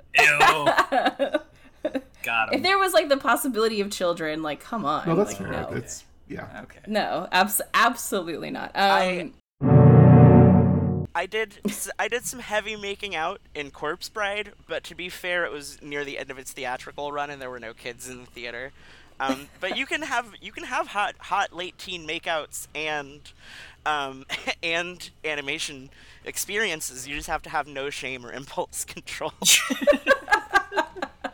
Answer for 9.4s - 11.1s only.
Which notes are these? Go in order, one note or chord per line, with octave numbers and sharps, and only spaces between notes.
F#2 B2 D3 D#3 F#3 A#3